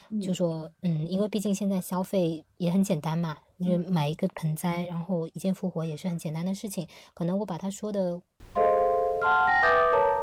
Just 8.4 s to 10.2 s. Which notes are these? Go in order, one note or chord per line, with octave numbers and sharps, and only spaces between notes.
G#4 A4 C5 D#5 F5 C6
F#5 A5 C6 F6
G5 G#5 A#6
B4 E5 D6 D#6 G6 A6
A#4 C#5 A5 A#5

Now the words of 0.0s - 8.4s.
就说嗯，因为毕竟现在消费也很简单嘛，就买一个盆栽，然后一键复活也是很简单的事情。可能我把它说的。